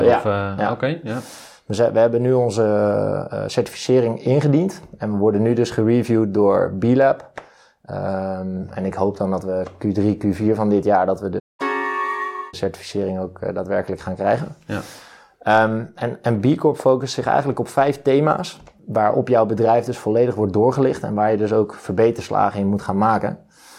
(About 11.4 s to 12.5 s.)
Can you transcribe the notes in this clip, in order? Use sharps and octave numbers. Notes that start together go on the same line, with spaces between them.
C#4 F#4 G#4 D5 A5 A#5 C#6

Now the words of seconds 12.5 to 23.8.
certificering ook uh, daadwerkelijk gaan krijgen. Ja. Um, en, en B Corp focust zich eigenlijk op vijf thema's, waarop jouw bedrijf dus volledig wordt doorgelicht en waar je dus ook verbeterslagen in moet gaan maken.